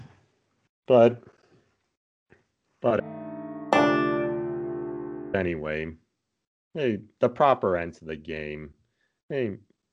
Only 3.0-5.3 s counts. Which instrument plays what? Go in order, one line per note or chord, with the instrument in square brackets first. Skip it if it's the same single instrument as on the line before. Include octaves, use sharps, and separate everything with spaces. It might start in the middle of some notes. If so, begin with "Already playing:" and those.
Already playing: [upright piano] G2 D#3 A3 D#4
[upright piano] D2 C3 F3 A3 C4 [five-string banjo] D4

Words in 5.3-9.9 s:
anyway, hey, the proper end to the game, hey,